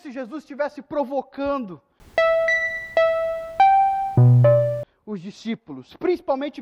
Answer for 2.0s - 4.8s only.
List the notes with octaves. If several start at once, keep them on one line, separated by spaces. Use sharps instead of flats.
E5
B6
E5
G5
B2
D5